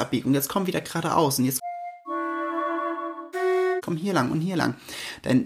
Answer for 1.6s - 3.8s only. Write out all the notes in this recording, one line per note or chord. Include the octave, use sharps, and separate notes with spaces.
F5
D4 E4 C#6
F#4 F5